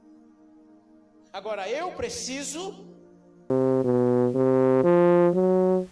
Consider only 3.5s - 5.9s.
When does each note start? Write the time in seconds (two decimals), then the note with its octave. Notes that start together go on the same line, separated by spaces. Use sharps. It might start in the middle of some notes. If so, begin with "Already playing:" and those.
Already playing: C3
3.84 B2
4.34 C3
4.83 F3
5.34 F#3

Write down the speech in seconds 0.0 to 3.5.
Agora eu preciso